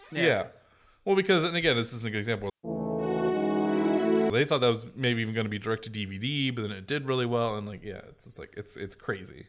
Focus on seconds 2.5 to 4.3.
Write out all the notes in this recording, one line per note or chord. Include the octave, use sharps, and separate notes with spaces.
D#2 C#3 E3 A3
F#4
F#2 E3 G#3 D#4
E4
F#2 E3 A3